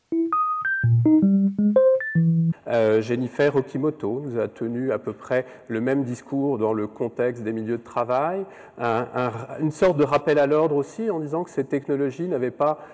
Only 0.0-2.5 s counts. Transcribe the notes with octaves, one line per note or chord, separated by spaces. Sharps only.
E4
D#6
G6
A#2
D#4
G3
G#3
C5
A6
E3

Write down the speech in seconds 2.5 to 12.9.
Euh, Jennifer Okimoto nous a tenu à peu près le même discours dans le contexte des milieux de travail, une sorte de rappel à l'ordre aussi en disant que ces technologies n'avaient pas